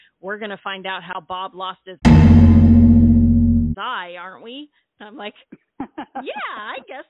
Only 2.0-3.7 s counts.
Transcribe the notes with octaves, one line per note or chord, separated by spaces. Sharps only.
F1 D#2